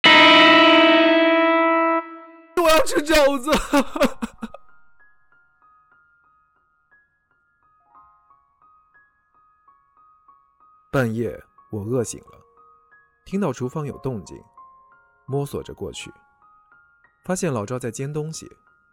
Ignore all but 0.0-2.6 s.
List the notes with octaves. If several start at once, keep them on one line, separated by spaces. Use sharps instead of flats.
D#4 E4